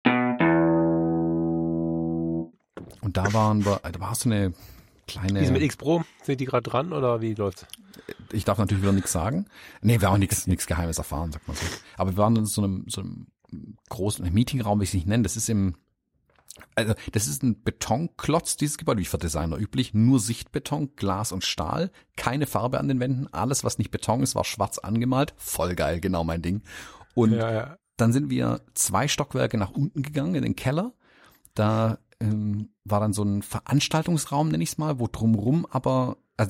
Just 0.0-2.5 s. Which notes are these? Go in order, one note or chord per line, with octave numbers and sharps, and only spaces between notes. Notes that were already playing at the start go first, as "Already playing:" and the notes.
B2
E2